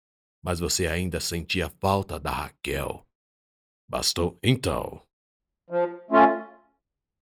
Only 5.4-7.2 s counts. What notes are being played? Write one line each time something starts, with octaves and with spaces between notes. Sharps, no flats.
F3
A3 C#4 F4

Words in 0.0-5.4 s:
Mas você ainda sentia falta da Raquel. Bastou, então.